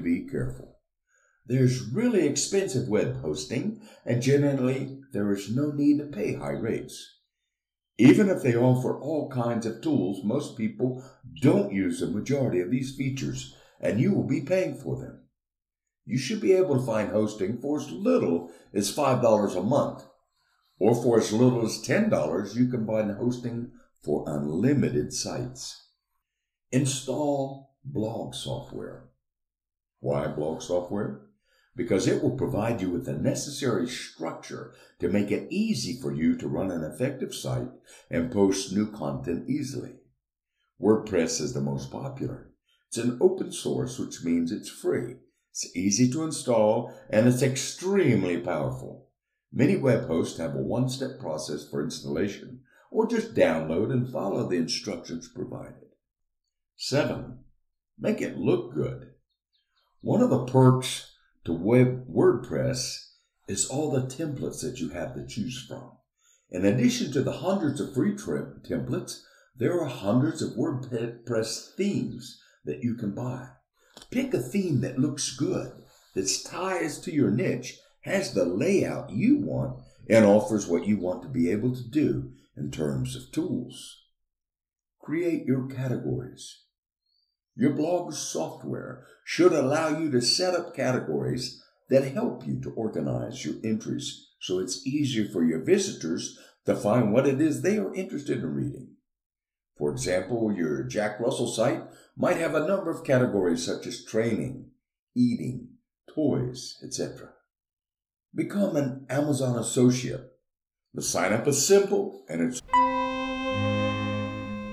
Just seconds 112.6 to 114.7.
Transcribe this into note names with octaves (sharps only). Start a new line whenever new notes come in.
C4 C5 B5
G#2